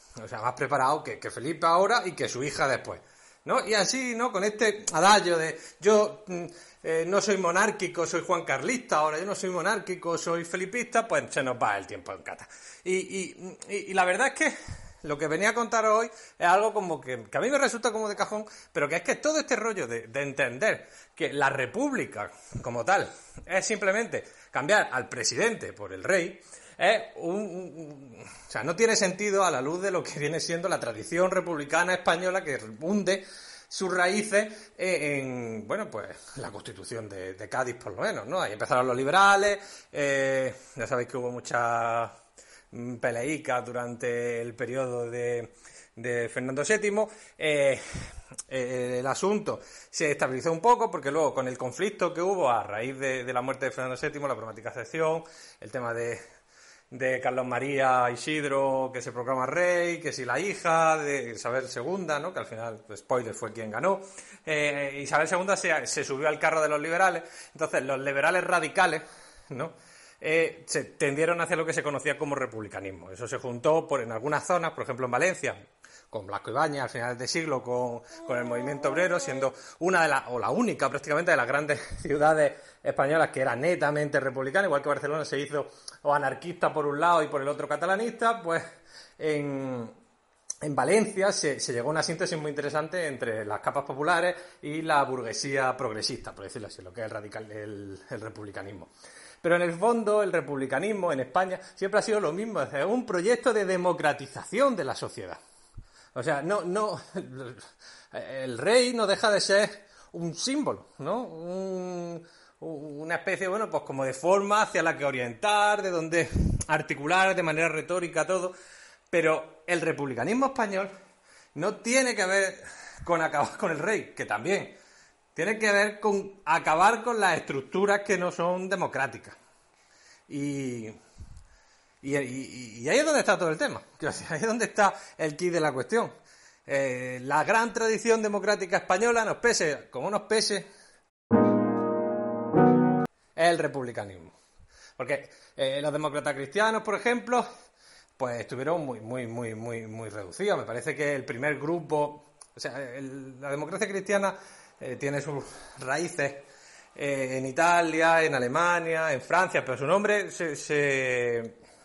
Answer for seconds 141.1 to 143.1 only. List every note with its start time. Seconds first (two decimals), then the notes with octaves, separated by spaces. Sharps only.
141.31 A#2 G#3 B3 D#4
142.53 D#3 F#3 B3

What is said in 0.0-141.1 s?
o sea, más preparado que, que Felipe ahora y que su hija después. ¿No? Y así, ¿no? Con este adagio de yo mm, no soy monárquico, soy Juan Carlista, ahora yo no soy monárquico, soy felipista, pues se nos va el tiempo en cata. Y, y la verdad es que lo que venía a contar hoy es algo como que, a mí me resulta como de cajón, pero que es que todo este rollo de, entender que la república como tal es simplemente cambiar al presidente por el rey, es un, o sea, no tiene sentido a la luz de lo que viene siendo la tradición republicana española que hunde sus raíces en, bueno, pues la constitución de, Cádiz por lo menos, ¿no? Ahí empezaron los liberales, eh, ya sabéis que hubo muchas peleica durante el periodo de, de Fernando VII. Eh, eh, el asunto se estabilizó un poco porque luego con el conflicto que hubo a raíz de, la muerte de Fernando VII, la problemática sección, el tema de, de Carlos María Isidro que se proclama rey, que si la hija de Isabel II, ¿no? que al final, pues, spoiler, fue quien ganó. Eh, Isabel II se subió al carro de los liberales, entonces los liberales radicales, ¿no? Eh, se tendieron hacia lo que se conocía como republicanismo. Eso se juntó por, en algunas zonas, por ejemplo en Valencia, con Blasco Ibañez a finales de siglo, con, con el movimiento obrero, siendo una de las, o la única prácticamente de las grandes ciudades españolas que era netamente republicana, igual que Barcelona se hizo o anarquista por un lado y por el otro catalanista, pues en, en Valencia se, se, llegó a una síntesis muy interesante entre las capas populares y la burguesía progresista, por decirlo así, lo que es el, radical, el, el republicanismo. Pero en el fondo, el republicanismo en España siempre ha sido lo mismo, es un proyecto de democratización de la sociedad. O sea, no, no, el rey no deja de ser un símbolo, ¿no? una especie, bueno, pues como de forma hacia la que orientar, de donde articular de manera retórica todo. Pero el republicanismo español no tiene que ver con acabar con el rey, que también, tiene que ver con acabar con las estructuras que no son democráticas. Y, y, ahí es donde está todo el tema. Ahí es donde está el kit de la cuestión. Eh, la gran tradición democrática española, nos pese como nos pese, es